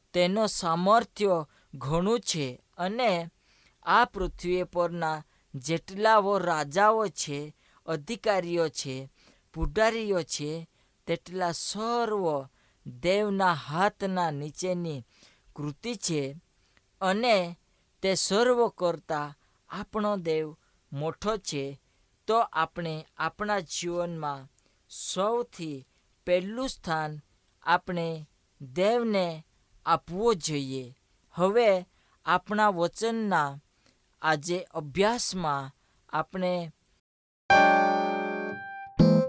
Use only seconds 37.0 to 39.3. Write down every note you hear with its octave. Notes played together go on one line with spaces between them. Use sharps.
F#3 G#3 D4 G5
E3 G#3 A#3 C4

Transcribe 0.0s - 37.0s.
તેનો સામર્થ્ય ઘણું છે અને આ પૃથ્વી પરના જેટલાઓ રાજાઓ છે, અધિકારીઓ છે, પુઢારીઓ છે, તેટલા સર્વ દેવના હાથના નીચેની કૃતિ છે અને તે સર્વ કરતાં આપણો દેવ મોટો છે. તો આપણે આપણા જીવનમાં સૌથી પહેલું સ્થાન આપણે દેવને આપવું જોઈએ. હવે આપણા વચનના આજે અભ્યાસમાં આપણે